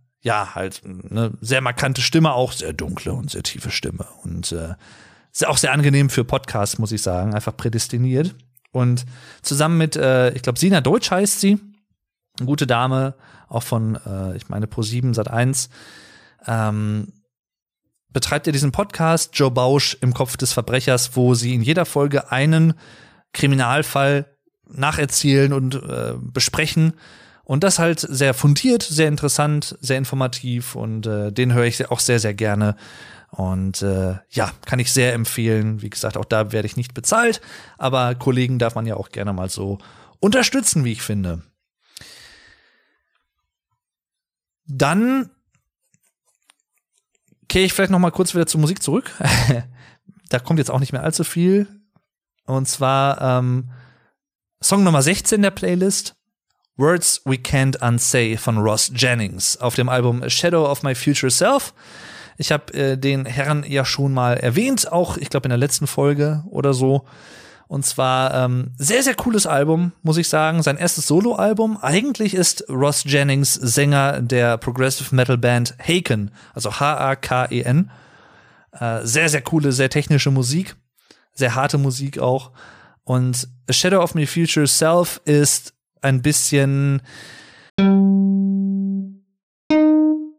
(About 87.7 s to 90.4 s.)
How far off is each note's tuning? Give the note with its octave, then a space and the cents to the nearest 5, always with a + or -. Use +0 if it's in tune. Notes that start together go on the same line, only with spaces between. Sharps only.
G3 -10
D#4 -15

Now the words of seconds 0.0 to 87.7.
ja, halt eine sehr markante Stimme, auch sehr dunkle und sehr tiefe Stimme. Und äh, sehr, auch sehr angenehm für Podcasts, muss ich sagen, einfach prädestiniert. Und zusammen mit, äh, ich glaube, Sina Deutsch heißt sie, eine gute Dame, auch von, äh, ich meine, Pro7 Sat 1, ähm, betreibt er diesen Podcast Joe Bausch im Kopf des Verbrechers, wo sie in jeder Folge einen Kriminalfall nacherzählen und äh, besprechen. Und das halt sehr fundiert, sehr interessant, sehr informativ und äh, den höre ich auch sehr, sehr gerne. Und äh, ja, kann ich sehr empfehlen. Wie gesagt, auch da werde ich nicht bezahlt, aber Kollegen darf man ja auch gerne mal so unterstützen, wie ich finde. Dann kehre ich vielleicht noch mal kurz wieder zur Musik zurück. da kommt jetzt auch nicht mehr allzu viel. Und zwar ähm, Song Nummer 16 der Playlist. Words We Can't Unsay von Ross Jennings auf dem Album Shadow of My Future Self. Ich habe äh, den Herrn ja schon mal erwähnt, auch ich glaube in der letzten Folge oder so. Und zwar ähm, sehr, sehr cooles Album, muss ich sagen. Sein erstes Soloalbum. Eigentlich ist Ross Jennings Sänger der Progressive Metal Band Haken, also H-A-K-E-N. Äh, sehr, sehr coole, sehr technische Musik. Sehr harte Musik auch. Und A Shadow of My Future Self ist ein bisschen,